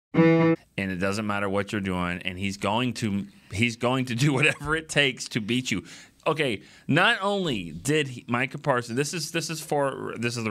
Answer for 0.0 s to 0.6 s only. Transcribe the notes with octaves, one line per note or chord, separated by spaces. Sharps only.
E3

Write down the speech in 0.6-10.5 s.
And it doesn't matter what you're doing, and he's going to he's going to do whatever it takes to beat you. Okay, not only did he, Micah Parsons, this is this is for this is the